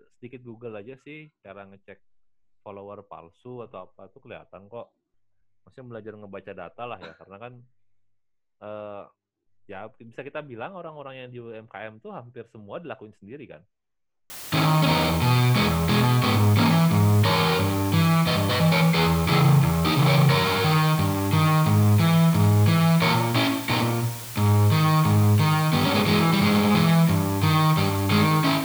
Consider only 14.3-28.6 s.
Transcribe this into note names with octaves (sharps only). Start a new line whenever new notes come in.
D#3 C#4 E4
C#4
E2 B3 D#4
B2
E2 G#3 B3
B2 G#3
G#2 G#3 B3
E3 A#3 C#4
G#2
E3 A#4 C#5
G2
E3
G2 B4 D#5
B4 D#5
E3
A#4 C#5
E2 G#4 B4
C#3 E3 E4 G#4
E2
D#4 G4
C#3 E3
A#4 C#5
G2 A#4 C#5
D#3
G2
D#3
G#2
E3
G#2
E3
A#2 A#4 C#5
C#4 E4
A#2 B3 D#4
G#2
D#3
G#2
D#3
G2 B3
C#4
G#3 B3
E3 G#3
G3
G2 G#3
E3
G2
D#3
G2 G3
D#3 G#3
C#4 E4